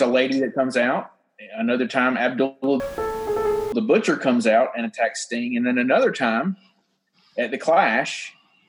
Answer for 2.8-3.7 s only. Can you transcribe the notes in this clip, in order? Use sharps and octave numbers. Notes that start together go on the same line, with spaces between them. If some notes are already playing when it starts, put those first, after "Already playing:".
Already playing: C#5
A4
G#4
A4
G#4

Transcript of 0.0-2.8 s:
a lady that comes out. Another time, Abdullah